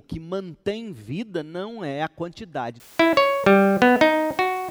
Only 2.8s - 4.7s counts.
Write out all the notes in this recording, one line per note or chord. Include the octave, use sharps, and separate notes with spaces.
E4
C#5
G3
B3
D#4
F#4